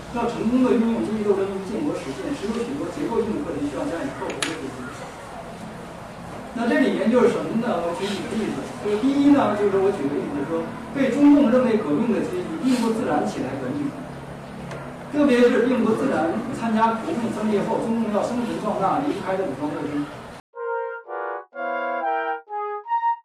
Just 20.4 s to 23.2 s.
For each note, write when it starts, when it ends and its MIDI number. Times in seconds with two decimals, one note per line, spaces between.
20.56 20.97 70
20.56 20.97 72
21.07 21.37 65
21.07 21.37 66
21.07 21.37 68
21.07 21.37 70
21.07 21.37 71
21.07 21.37 74
21.55 22.00 59
21.55 22.00 64
21.55 22.00 72
21.55 22.00 73
21.55 22.00 77
22.03 22.33 64
22.03 22.33 70
22.03 22.33 76
22.03 22.33 79
22.50 22.75 68
22.86 23.13 82